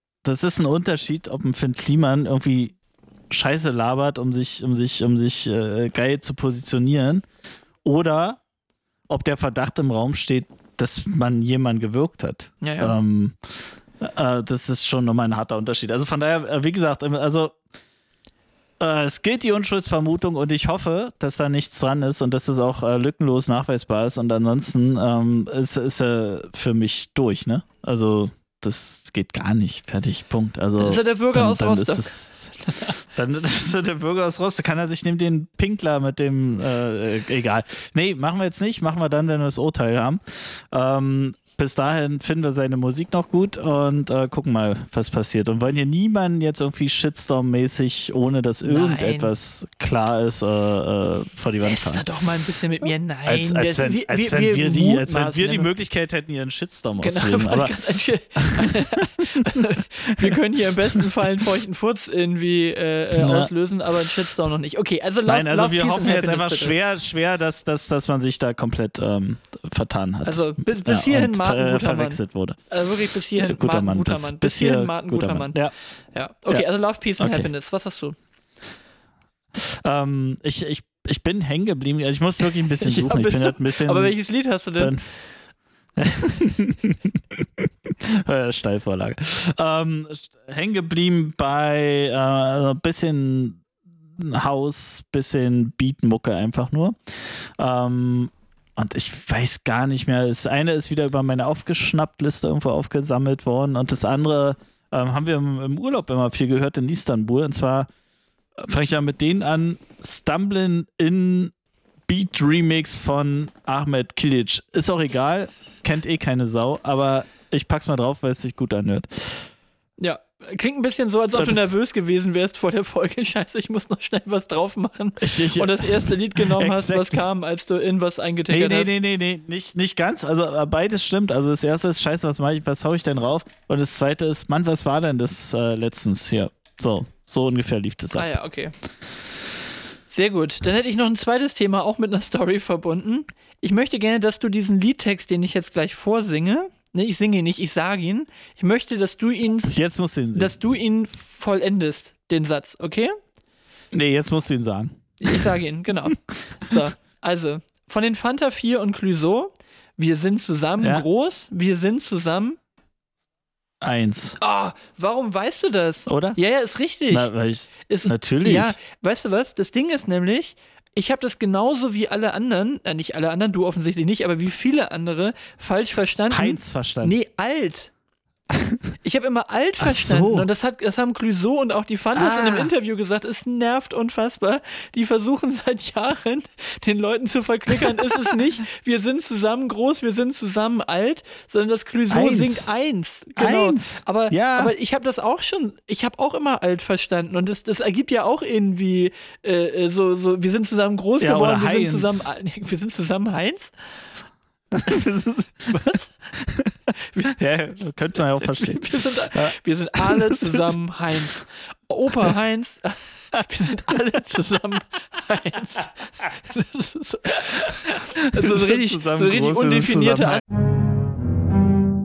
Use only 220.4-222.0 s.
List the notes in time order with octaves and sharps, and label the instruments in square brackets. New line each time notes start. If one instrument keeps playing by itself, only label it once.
[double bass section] G#1 F#2 C#3 G#3
F#1 E2 B2
G3